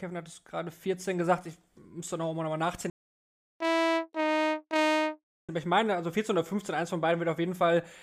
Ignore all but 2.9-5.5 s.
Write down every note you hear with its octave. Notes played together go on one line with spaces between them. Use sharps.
E4
D#4
D#4